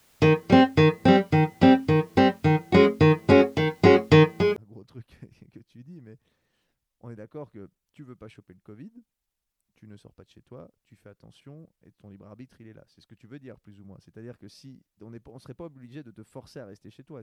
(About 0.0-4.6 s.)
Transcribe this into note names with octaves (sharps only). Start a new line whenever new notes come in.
D#3
G3 C4
D#3
G3 C4
D#3
G3 C4
D#3
G3 C4
D#3
G#3 C#4 F#4
D#3
G#3 C#4 F#4
D#3
G#3 C#4 F#4
D#3
G#3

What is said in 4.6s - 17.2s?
un gros truc que tu dis, mais on est d'accord que tu veux pas choper le Covid, tu ne sors pas de chez toi, tu fais attention et ton libre arbitre, il est là. C'est ce que tu veux dire, plus ou moins. C'est-à-dire que si on ne serait pas obligé de te forcer à rester chez toi.